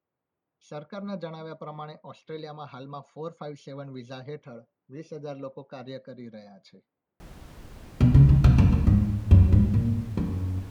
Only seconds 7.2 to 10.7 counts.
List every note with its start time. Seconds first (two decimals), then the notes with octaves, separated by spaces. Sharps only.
8.01 B2
8.14 C#3
8.29 D#3
8.44 B2
8.58 F#2
8.72 F#2
8.87 G#2
9.31 F#2
9.52 G#2
9.74 A#2
10.17 F#2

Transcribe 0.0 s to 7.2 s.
સરકારના જણાવ્યા પ્રમાણે, ઓસ્ટ્રેલિયામાં હાલમાં ફોર ફાઇવ સેવન વિઝા હેઠળ વીસ હજાર લોકો કાર્ય કરી રહ્યા છે